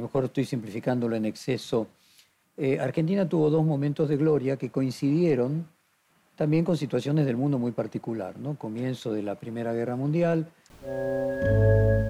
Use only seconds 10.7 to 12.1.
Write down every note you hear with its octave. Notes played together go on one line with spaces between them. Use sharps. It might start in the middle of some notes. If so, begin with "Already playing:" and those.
C3 C#5
G#1 A3 C#4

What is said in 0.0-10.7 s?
mejor estoy simplificándolo en exceso. Eh, Argentina tuvo dos momentos de gloria que coincidieron también con situaciones del mundo muy particular, ¿no? comienzo de la Primera Guerra Mundial,